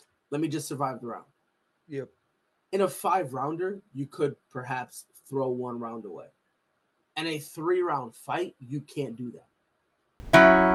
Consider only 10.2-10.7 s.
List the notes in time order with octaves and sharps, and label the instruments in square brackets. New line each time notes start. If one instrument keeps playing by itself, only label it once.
[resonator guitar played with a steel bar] F#3 C#4 E4